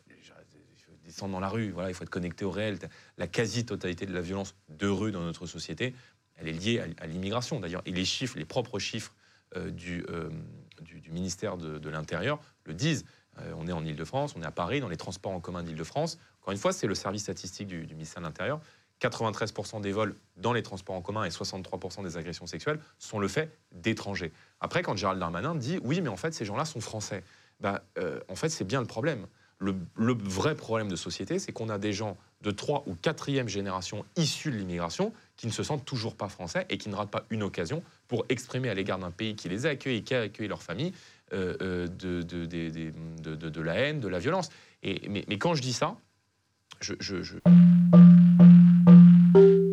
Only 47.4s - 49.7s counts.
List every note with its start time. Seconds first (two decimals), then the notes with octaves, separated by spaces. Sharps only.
47.46 F3
47.93 F3
48.40 F3
48.87 F3
49.35 G4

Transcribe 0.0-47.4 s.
je- descendre dans la rue, voilà, il faut être connecté au réel. La quasi-totalité de la violence de rue dans notre société, elle est liée à, l'immigration d'ailleurs. Et les chiffres, les propres chiffres du, du, ministère de, l'Intérieur le disent. Euh, on est en Ile-de-France, on est à Paris, dans les transports en commun d'Ile-de-France. Encore une fois, c'est le service statistique du, du ministère de l'Intérieur. 93% des vols dans les transports en commun et 63% des agressions sexuelles sont le fait d'étrangers. Après, quand Gérald Darmanin dit oui, mais en fait, ces gens-là sont français, bah, euh, en fait, c'est bien le problème. Le, le vrai problème de société, c'est qu'on a des gens de 3 ou 4e génération issus de l'immigration qui ne se sentent toujours pas français et qui ne ratent pas une occasion pour exprimer à l'égard d'un pays qui les a accueillis qui a accueilli leur famille euh, euh, de, de, la haine, de la violence. Et, mais, quand je dis ça, je,